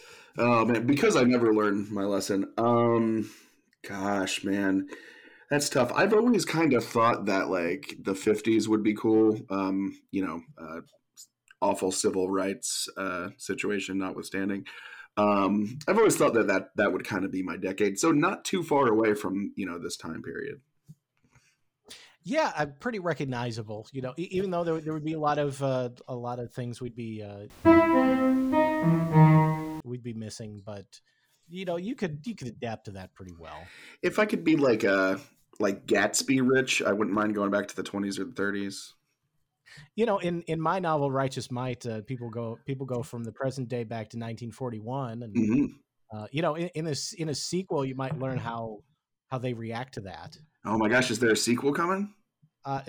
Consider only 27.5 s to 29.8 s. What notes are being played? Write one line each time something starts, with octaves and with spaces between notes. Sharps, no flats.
E4
C4
D#4
E3
D#3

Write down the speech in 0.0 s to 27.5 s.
Oh man, because I never learned my lesson. Um, gosh, man, that's tough. I've always kind of thought that like the 50s would be cool. Um, you know, uh, awful civil rights uh, situation notwithstanding. Um, I've always thought that, that that would kind of be my decade. So not too far away from, you know, this time period. Yeah, I'm pretty recognizable. You know, even though there, there would be a lot of uh, a lot of things we'd be uh,